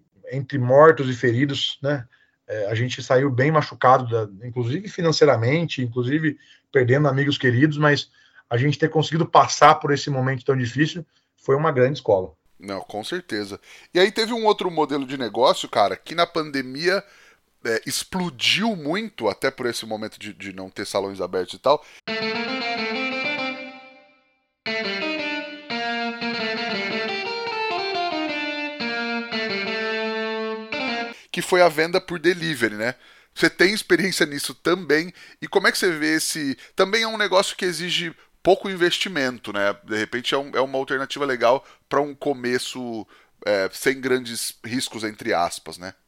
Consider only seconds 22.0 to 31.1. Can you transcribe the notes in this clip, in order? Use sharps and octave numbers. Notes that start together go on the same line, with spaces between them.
A3
A3
A#3
C4
A#3
A3
C4
C4
D4
C4
A3
G3
D#4
D4
A#3
A#3
A#3
A3
A#3
A3
G3
A3
G4
A#4
A#4
A4
F4
G4
F4
D#4
D4
A#3
A3
G3
A3
D4
C4
A#3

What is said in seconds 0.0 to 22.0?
entre mortos e feridos, né? É, a gente saiu bem machucado, da, inclusive financeiramente, inclusive perdendo amigos queridos, mas a gente ter conseguido passar por esse momento tão difícil foi uma grande escola. Não, com certeza. E aí teve um outro modelo de negócio, cara, que na pandemia é, explodiu muito, até por esse momento de, de não ter salões abertos e tal,